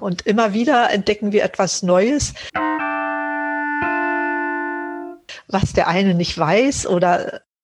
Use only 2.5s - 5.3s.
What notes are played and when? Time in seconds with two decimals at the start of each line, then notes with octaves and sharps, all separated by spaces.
2.56 D#4 C5 E5 F#5
2.79 D4 E5 G5 D6
3.82 F4 E5